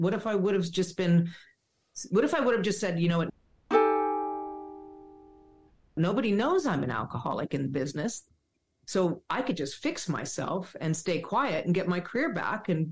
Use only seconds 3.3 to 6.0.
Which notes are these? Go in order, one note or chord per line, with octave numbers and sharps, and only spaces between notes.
D#4 G4 A4 G#5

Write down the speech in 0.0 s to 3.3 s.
What if I would have just been? What if I would have just said, you know what?